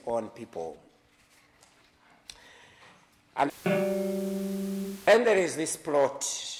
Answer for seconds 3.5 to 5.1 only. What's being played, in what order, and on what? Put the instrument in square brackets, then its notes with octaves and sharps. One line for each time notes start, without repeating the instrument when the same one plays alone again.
[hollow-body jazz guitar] F#3 G3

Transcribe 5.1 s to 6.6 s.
then there is this plot